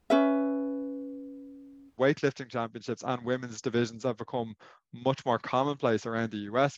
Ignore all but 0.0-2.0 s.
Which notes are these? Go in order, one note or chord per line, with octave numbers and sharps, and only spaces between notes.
C#4 B4 E5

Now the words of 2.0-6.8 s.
Weightlifting Championships and women's divisions have become much more commonplace around the US.